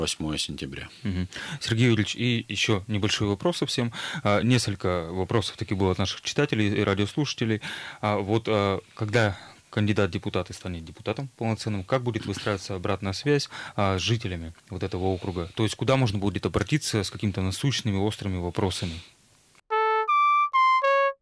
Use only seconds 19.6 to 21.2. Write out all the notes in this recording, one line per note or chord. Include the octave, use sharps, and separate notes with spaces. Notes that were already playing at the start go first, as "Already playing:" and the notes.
A4
D6
C6
C#5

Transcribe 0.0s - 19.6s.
8 сентября. Сергей Юрьевич, и еще небольшой вопрос совсем. А, несколько вопросов таки было от наших читателей радиослушателей. А вот когда кандидат депутаты станет депутатом полноценным, как будет выстраиваться обратная связь а, с жителями вот этого округа? То есть куда можно будет обратиться с какими-то насущными, острыми вопросами?